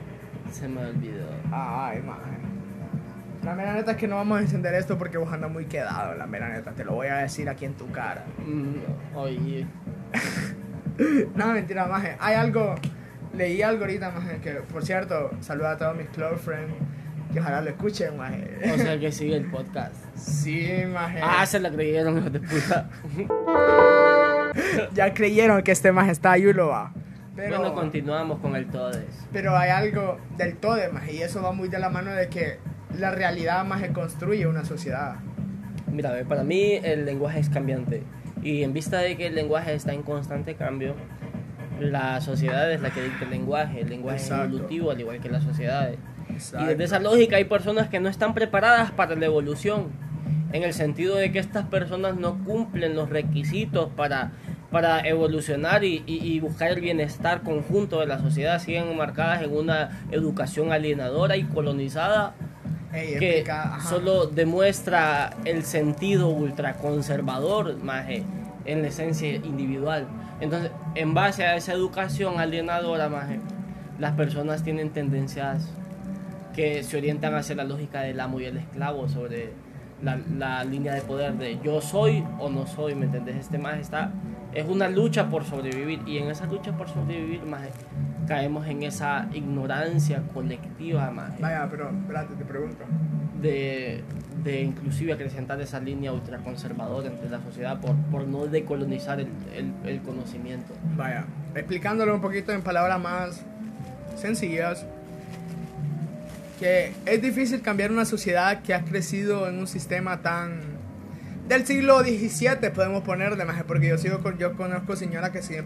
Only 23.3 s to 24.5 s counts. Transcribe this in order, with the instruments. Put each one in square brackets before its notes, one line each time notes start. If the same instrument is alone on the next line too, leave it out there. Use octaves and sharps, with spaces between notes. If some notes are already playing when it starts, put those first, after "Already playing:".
Already playing: [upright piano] A4 B4
[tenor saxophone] E4
[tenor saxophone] D4 [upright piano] B4
[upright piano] A4
B4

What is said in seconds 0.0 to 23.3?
se me olvidó. Ay, man. La mera neta es que no vamos a encender esto porque vos andas muy quedado, la mera neta, te lo voy a decir aquí en tu cara. Mm, Oye, No, mentira, maje. Hay algo, leí algo ahorita, maje, que por cierto, saluda a todos mis close friends, que ojalá lo escuchen, maje. o sea que sigue el podcast. Sí, maje. Ah, se la creyeron, hijos de puta.